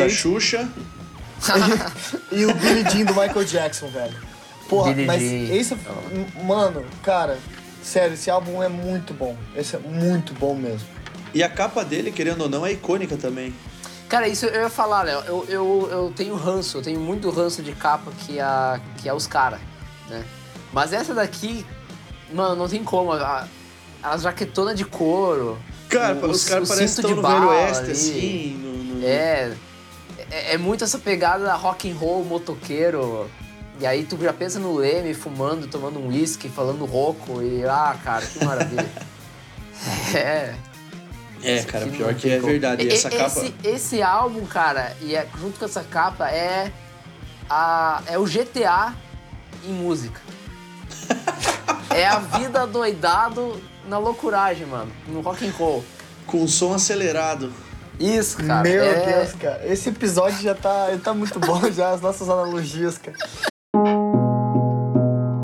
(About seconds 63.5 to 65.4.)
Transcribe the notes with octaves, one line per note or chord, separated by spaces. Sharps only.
G#3
B2
B2
B2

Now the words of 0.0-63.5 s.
O da Xuxa. e, e o Billy Jean do Michael Jackson, velho. Porra, Billy mas Jean. Ace of... Mano, cara, sério, esse álbum é muito bom. Esse é muito bom mesmo. E a capa dele, querendo ou não, é icônica também. Cara, isso eu ia falar, Léo. Eu, eu, eu tenho ranço, eu tenho muito ranço de capa que, a, que é os caras, né? Mas essa daqui, mano, não tem como. A, a jaquetona de couro. Cara, o, os caras parecem estão no Velho Oeste, assim. No, no... É, é, é muito essa pegada rock and roll, motoqueiro. E aí tu já pensa no Leme fumando, tomando um whisky, falando rouco e ah, cara, que maravilha. é. É, cara, pior que é verdade. E essa esse, capa... esse álbum, cara, e é, junto com essa capa, é, a, é o GTA em música. é a vida doidado na loucuragem, mano. No rock and roll. Com som acelerado. Isso, cara. Meu é... Deus, cara. Esse episódio já tá, tá muito bom já, as nossas analogias, cara.